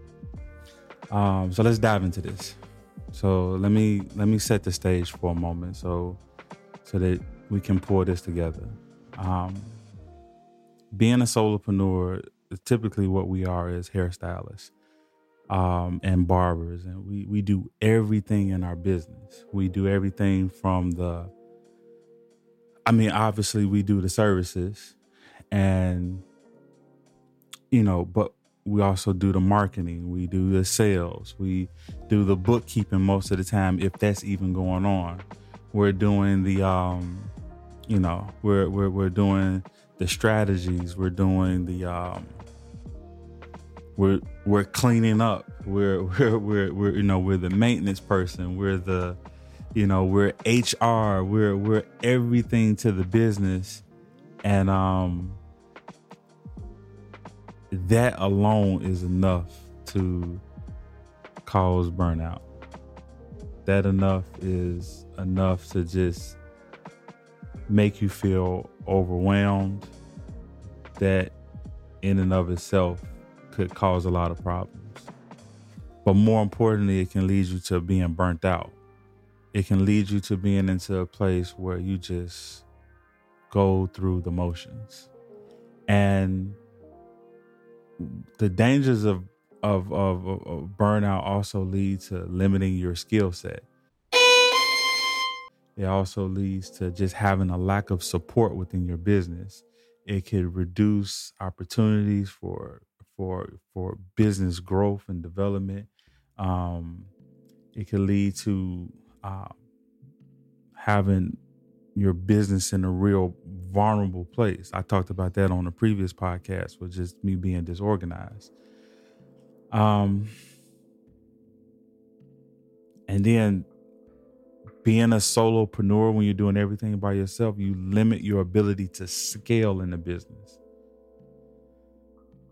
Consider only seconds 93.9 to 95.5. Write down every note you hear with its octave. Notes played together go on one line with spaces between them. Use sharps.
B4
C6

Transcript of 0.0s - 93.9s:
Um, so let's dive into this. So let me let me set the stage for a moment. So so that we can pull this together. Um, being a solopreneur, typically what we are is hairstylists um, and barbers, and we we do everything in our business. We do everything from the. I mean, obviously, we do the services, and you know, but we also do the marketing. We do the sales. We do the bookkeeping most of the time, if that's even going on we're doing the um you know we're we're we're doing the strategies. We're doing the um we're we're cleaning up. We're we're we're, we're you know we're the maintenance person. We're the you know we're hr we're we're everything to the business. And um that alone is enough to cause burnout. That enough is enough to just make you feel overwhelmed that in and of itself could cause a lot of problems. But more importantly, it can lead you to being burnt out. It can lead you to being into a place where you just go through the motions. And the dangers of of, of, of burnout also lead to limiting your skill set.